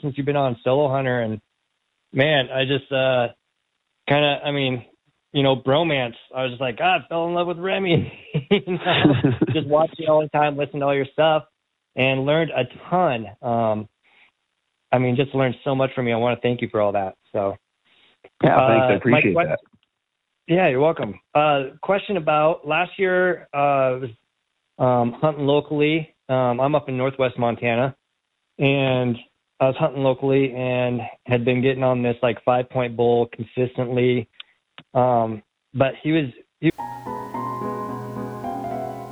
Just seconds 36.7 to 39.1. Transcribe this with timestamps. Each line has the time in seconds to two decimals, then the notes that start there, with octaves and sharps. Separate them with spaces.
36.78 B2 G#5 A#5
37.06 G#3 B3 A5 B5
37.34 B2 A#5 C6
37.61 G#3 B3
37.89 B2
38.16 G#3 B3
38.44 B2 F5 G5
38.64 F5
38.71 G#3 B3 E5 F#5